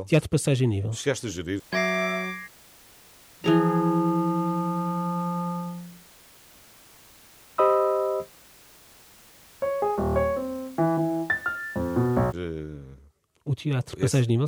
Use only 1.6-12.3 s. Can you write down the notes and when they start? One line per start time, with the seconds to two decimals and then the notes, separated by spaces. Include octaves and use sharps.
1.73 F#3 E5 D6 G#6 A#6 C7
3.44 E3 F3 G#4 A#5
7.58 G4 C5 D#5 B5 D#6 E6
9.62 C#5
9.82 G#4
9.98 D#1
10.16 C#5
10.36 C4
10.78 E3
10.97 E3
11.30 A6
11.46 F6
11.76 F2
11.96 B2
12.17 B1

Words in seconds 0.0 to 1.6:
Teatro Passagem de Nível. Chegaste a gerir...